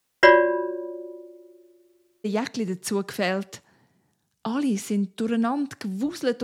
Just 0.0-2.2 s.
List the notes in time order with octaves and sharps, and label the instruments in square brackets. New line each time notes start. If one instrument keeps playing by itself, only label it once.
[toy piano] F4 F#4 C#5 D5 B5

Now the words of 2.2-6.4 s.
Jäckli dazu gefällt. Alle sind durcheinander gewuselt